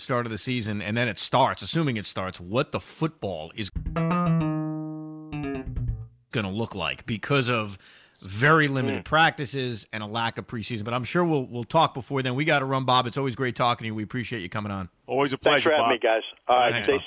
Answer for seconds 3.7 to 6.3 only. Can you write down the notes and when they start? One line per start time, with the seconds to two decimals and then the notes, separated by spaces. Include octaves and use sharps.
3.76 D3
3.86 D#3
3.96 E3
4.10 F3
4.26 E3
4.40 D#3
5.32 D3
5.43 C#3
5.54 C3
5.66 C3
5.76 B2
5.88 A2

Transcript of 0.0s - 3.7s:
start of the season and then it starts, assuming it starts, what the football is